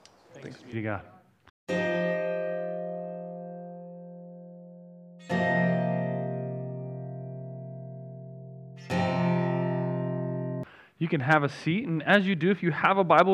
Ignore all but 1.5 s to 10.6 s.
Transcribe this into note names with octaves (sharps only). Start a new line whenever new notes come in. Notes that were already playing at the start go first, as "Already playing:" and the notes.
F3 D#4 G4 C5 D#5
C3 F3 A#3 G4 D#5
C3 F3 D#4 G4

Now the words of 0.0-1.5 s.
Thanks, be to God.